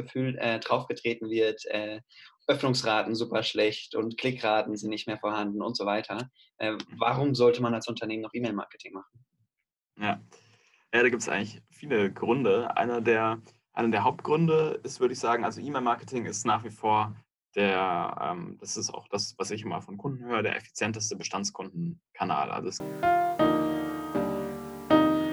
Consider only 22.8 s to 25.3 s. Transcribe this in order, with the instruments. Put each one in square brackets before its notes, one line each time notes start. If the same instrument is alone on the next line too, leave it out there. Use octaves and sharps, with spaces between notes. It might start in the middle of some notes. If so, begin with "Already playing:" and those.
Already playing: [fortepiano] C3 D#3 G3
[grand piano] F4
[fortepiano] D#2 D3 F3 A#3 F4 [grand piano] D#4
[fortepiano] D#2 D3 G3 D4
[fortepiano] F2 C3 D#3 A#3 D4 [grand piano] D#4